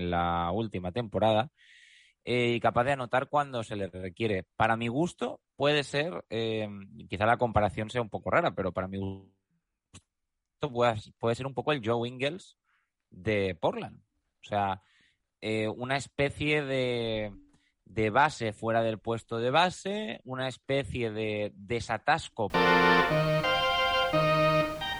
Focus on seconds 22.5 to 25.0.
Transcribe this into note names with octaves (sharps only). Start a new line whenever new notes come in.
F3 C4 F#4 A4 A#4 D5
D#3
C5 F5 G5
D#3 D#4
G5 A#5